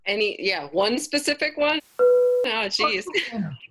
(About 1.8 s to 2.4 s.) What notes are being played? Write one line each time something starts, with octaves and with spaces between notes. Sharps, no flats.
B4